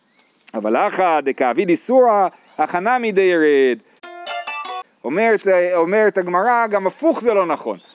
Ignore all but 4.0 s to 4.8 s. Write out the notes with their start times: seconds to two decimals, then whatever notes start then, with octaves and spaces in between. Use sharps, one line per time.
4.03 F4
4.27 D5 F5 A5 F6
4.47 A5 B5 D6 F#6
4.65 F#4 B4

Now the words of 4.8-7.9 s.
אומרת, אומרת הגמרא, גם הפוך זה לא נכון.